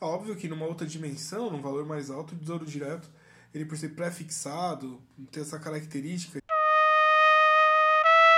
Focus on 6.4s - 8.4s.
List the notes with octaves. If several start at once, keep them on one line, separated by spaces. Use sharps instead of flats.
D#5
E5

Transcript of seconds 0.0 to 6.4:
óbvio que numa outra dimensão, num valor mais alto, o tesouro direto, ele por ser pré-fixado, ter essa característica